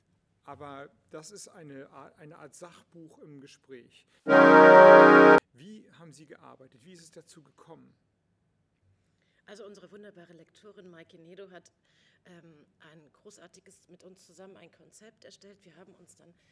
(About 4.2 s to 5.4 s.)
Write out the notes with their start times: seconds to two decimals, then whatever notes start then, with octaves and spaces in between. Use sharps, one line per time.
4.28 D#3 F#3 G#3 C#4 D#4 A#4